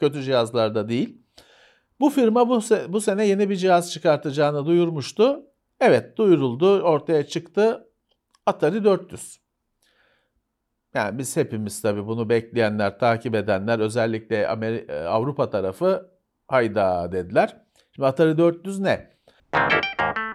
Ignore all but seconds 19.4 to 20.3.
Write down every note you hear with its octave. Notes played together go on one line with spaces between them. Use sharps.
C#2 G#2 D#3 E3 G#3 C4
G1 D#2 A#3 E4 A4 G5
G5
D#2 G#2 A#3
A3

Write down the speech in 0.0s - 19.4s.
Kötü cihazlarda değil. Bu firma bu, se- bu sene yeni bir cihaz çıkartacağını duyurmuştu. Evet duyuruldu, ortaya çıktı. Atari 400. Yani biz hepimiz tabii bunu bekleyenler, takip edenler özellikle Ameri- e, Avrupa tarafı hayda dediler. Şimdi Atari 400 ne?